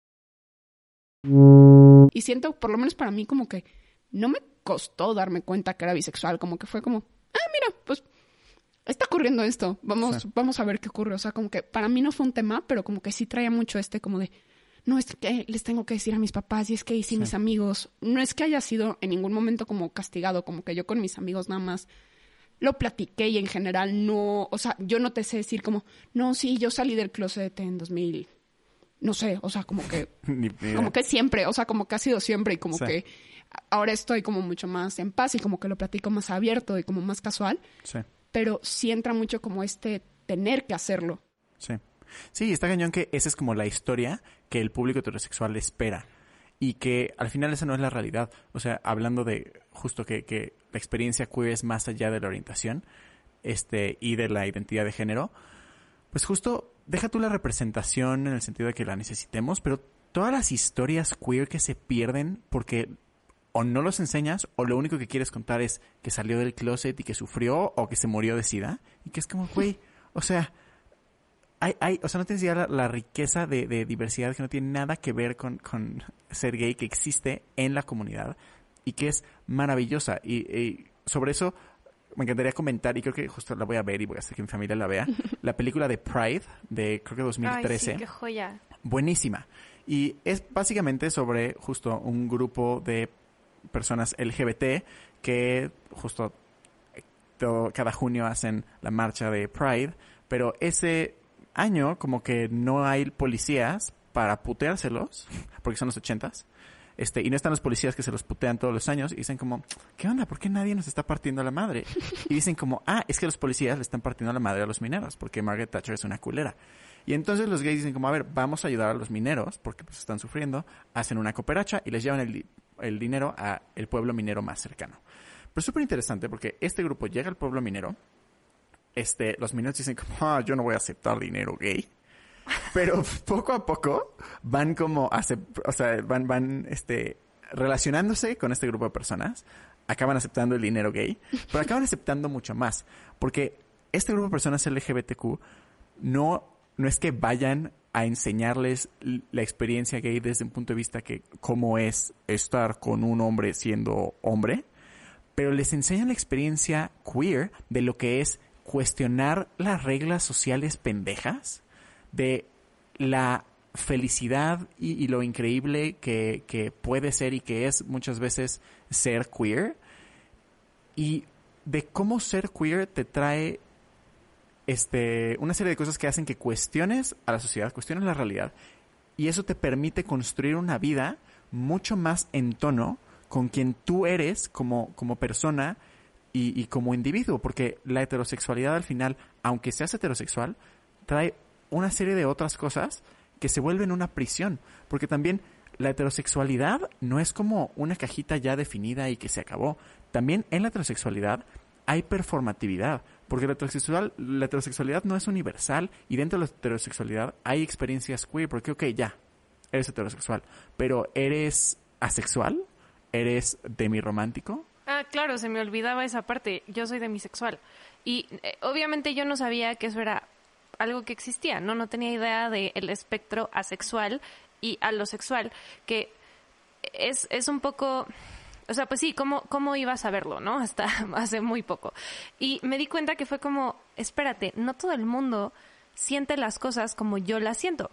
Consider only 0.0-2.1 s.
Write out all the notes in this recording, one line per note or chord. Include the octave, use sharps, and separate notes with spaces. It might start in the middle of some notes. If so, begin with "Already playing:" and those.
C#3